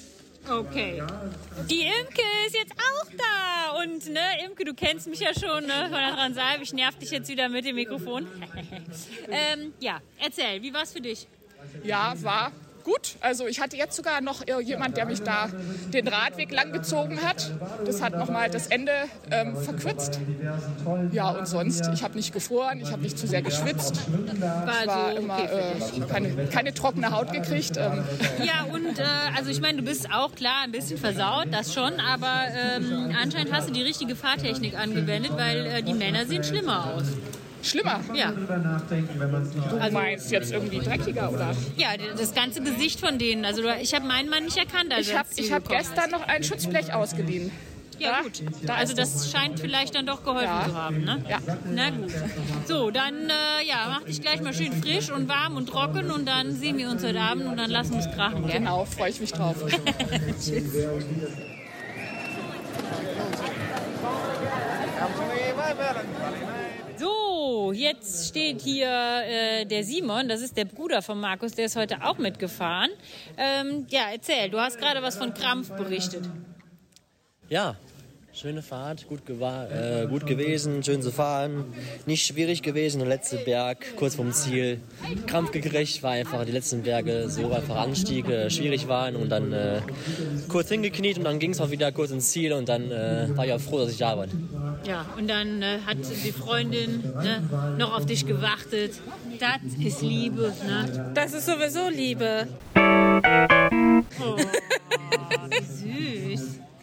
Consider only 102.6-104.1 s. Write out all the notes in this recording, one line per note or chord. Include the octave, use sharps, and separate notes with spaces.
G3 E4 A4 C#5 D5
E3 A#4 E5 F#5
E3 C#5 D5 C6
A#3 E4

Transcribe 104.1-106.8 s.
Oh, süß.